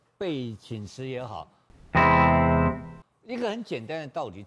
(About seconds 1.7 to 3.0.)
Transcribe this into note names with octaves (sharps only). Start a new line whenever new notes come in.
E2 C3 G#3 C4 E4